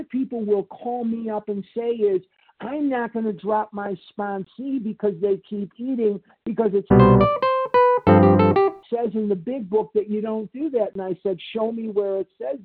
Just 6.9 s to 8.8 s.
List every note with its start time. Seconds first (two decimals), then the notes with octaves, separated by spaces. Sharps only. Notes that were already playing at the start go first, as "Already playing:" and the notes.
Already playing: C2 B2 G3 B3
7.00 C5
7.21 D5
7.42 C5
7.74 B4
8.07 G2 F3 C4 A4
8.23 G4
8.39 A4
8.56 G4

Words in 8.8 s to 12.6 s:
says in the big book that you don't do that. And I said, Show me where it says